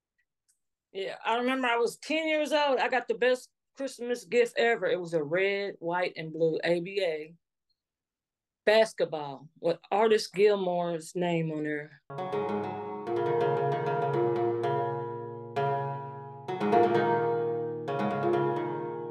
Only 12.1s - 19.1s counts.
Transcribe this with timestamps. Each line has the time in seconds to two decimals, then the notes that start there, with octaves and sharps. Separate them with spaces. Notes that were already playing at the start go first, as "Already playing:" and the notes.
Already playing: C#3 C#4
12.18 F#3
12.32 G#2 G#3
12.49 G#2 G#3
12.64 F#3
13.07 A#2
13.16 C#3
13.26 D#3
13.41 C#3
13.57 C#3
13.72 D#3
13.86 C#3
14.02 C#3
14.13 A#2
14.36 A#2
14.63 C#3
15.56 C#3
16.48 F#3
16.60 G#2 G#3
16.72 A#2 A#3
16.83 A#2 A#3
16.94 D#3 D#4
17.88 C#3 C#4
17.99 G#2 G#3
18.11 C#3
18.23 A#2
18.33 C#3
18.56 D#3